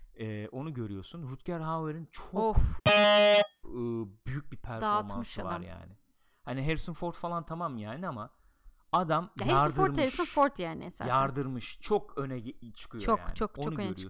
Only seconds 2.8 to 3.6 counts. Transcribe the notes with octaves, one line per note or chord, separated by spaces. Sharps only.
D#5 G#5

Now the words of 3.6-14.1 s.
e, büyük bir Dağıtmış performansı var adam. yani. Hani Harrison Ford falan tamam yani ama adam Ya Ford yardırmış. Harrison Ford yani esasen. Yardırmış. Çok öne çıkıyor Çok, yani. çok, çok Onu öne görüyorsun.